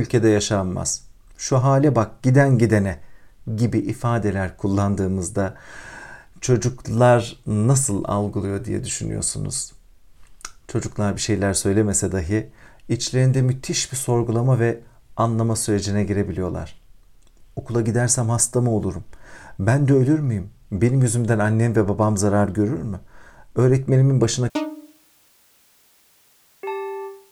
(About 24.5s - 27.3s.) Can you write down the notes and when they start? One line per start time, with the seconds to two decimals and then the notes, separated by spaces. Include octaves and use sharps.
24.55 D4 D#4
26.63 G4 A5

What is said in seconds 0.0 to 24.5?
ülkede yaşanmaz şu hale bak giden gidene gibi ifadeler kullandığımızda çocuklar nasıl algılıyor diye düşünüyorsunuz. Çocuklar bir şeyler söylemese dahi içlerinde müthiş bir sorgulama ve anlama sürecine girebiliyorlar. Okula gidersem hasta mı olurum? Ben de ölür müyüm? Benim yüzümden annem ve babam zarar görür mü? Öğretmenimin başına